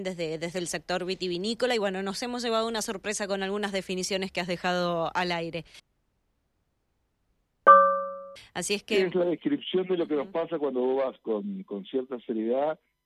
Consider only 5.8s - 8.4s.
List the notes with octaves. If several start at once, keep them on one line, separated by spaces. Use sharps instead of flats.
C#5 D6 E6